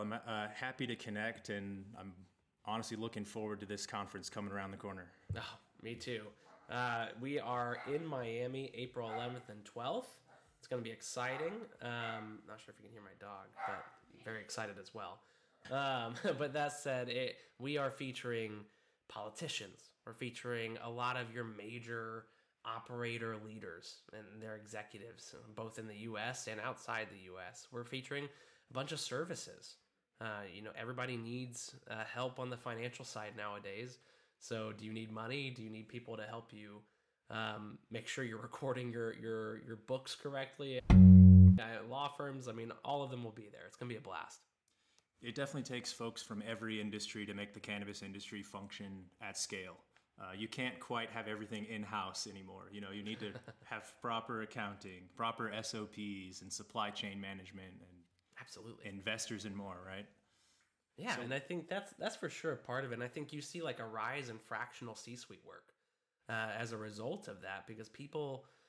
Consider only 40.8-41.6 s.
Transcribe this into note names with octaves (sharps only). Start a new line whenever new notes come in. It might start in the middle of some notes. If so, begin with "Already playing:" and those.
F#2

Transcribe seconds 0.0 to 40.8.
I'm uh, happy to connect, and I'm honestly looking forward to this conference coming around the corner. Oh, me too. Uh, we are in Miami April 11th and 12th. It's going to be exciting. Um, not sure if you can hear my dog, but very excited as well. Um, but that said, it, we are featuring politicians. We're featuring a lot of your major operator leaders and their executives, both in the U.S. and outside the U.S. We're featuring a bunch of services. Uh, you know, everybody needs uh, help on the financial side nowadays. So, do you need money? Do you need people to help you um, make sure you're recording your your your books correctly?